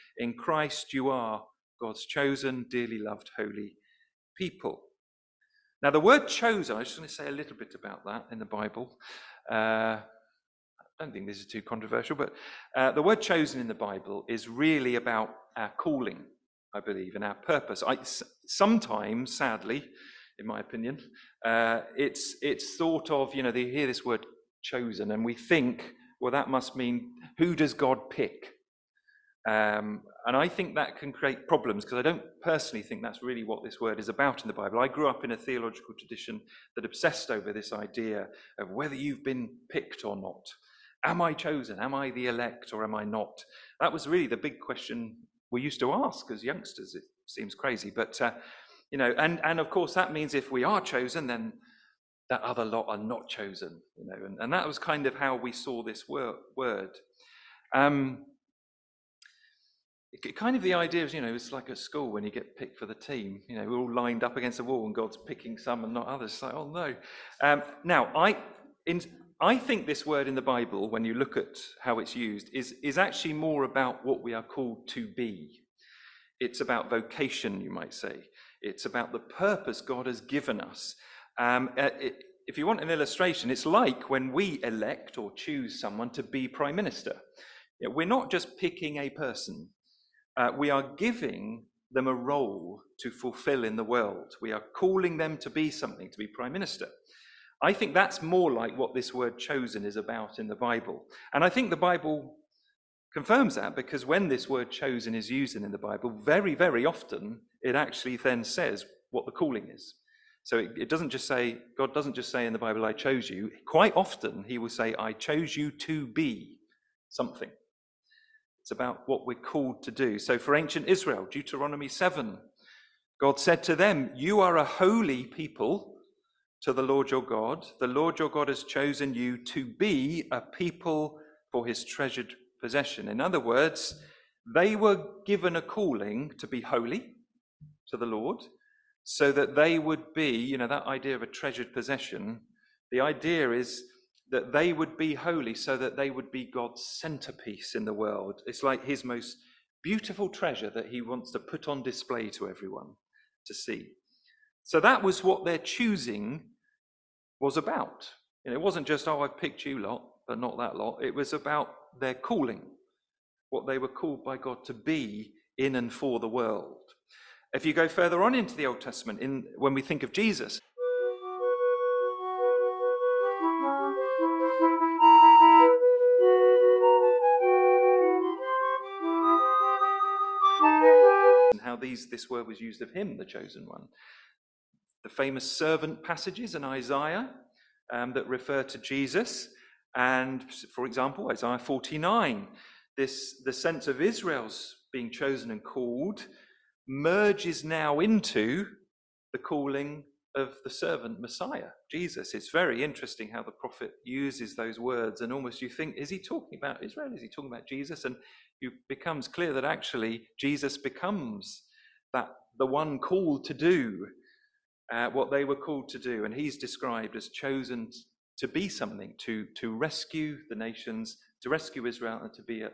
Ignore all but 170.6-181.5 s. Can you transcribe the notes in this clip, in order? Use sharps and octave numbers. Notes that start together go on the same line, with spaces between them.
B4 D6
F#4
F#4
B4 C#6
B4
B4
F#4
F#4
B4
F#4 C#6
B4
B4
G4
E4
C#4
G4
C5
E4
C5
E4
E4
E4 A#5
E4
E4
B4
B4
B4
F#4 B5
B4
F#4
B4 A#5
B4 A5
B4 G#5
F#4 G5
B4
F#4
E4 F#5
G4 C6
B5
C5 C6
G4 C#6
G4 D6
E4 D6
G4 D#6
C5
G4
G4
G4
G4
G4 D6
D#4 A5
B4 G#5
G4
B4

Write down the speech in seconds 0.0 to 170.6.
in Christ you are God's chosen, dearly loved, holy people. Now, the word chosen, I just want to say a little bit about that in the Bible. Uh, I don't think this is too controversial, but uh, the word chosen in the Bible is really about our calling, I believe, and our purpose. I, sometimes, sadly, in my opinion, uh, it's, it's thought of, you know, they hear this word chosen, and we think, well, that must mean who does God pick? Um, and I think that can create problems because I don't personally think that's really what this word is about in the Bible. I grew up in a theological tradition that obsessed over this idea of whether you've been picked or not. Am I chosen? Am I the elect or am I not? That was really the big question we used to ask as youngsters. It seems crazy, but uh, you know, and and of course that means if we are chosen, then that other lot are not chosen, you know, and, and that was kind of how we saw this word. word. Um, kind of the idea is, you know, it's like at school when you get picked for the team. You know, we're all lined up against the wall, and God's picking some and not others. It's like, oh no. Um, now, I, in, I think this word in the Bible, when you look at how it's used, is, is actually more about what we are called to be. It's about vocation, you might say. It's about the purpose God has given us. Um, uh, it, if you want an illustration, it's like when we elect or choose someone to be prime minister. You know, we're not just picking a person, uh, we are giving them a role to fulfill in the world. We are calling them to be something, to be prime minister. I think that's more like what this word chosen is about in the Bible. And I think the Bible confirms that because when this word chosen is used in the Bible, very, very often it actually then says what the calling is. So it, it, doesn't just say, God doesn't just say in the Bible, I chose you. Quite often, he will say, I chose you to be something. It's about what we're called to do. So for ancient Israel, Deuteronomy 7, God said to them, You are a holy people to the Lord your God. The Lord your God has chosen you to be a people for his treasured possession. In other words, they were given a calling to be holy to the Lord so that they would be, you know, that idea of a treasured possession. The idea is that they would be holy so that they would be God's centerpiece in the world. It's like his most beautiful treasure that he wants to put on display to everyone to see. So that was what their choosing was about. Know, it wasn't just, oh, I've picked you lot, but not that lot. It was about their calling, what they were called by God to be in and for the world. If you go further on into the Old Testament, in, when we think of Jesus